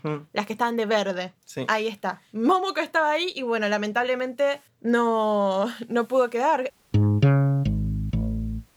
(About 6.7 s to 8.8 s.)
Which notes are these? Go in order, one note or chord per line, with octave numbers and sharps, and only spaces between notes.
G#2
C#3
G#1
A1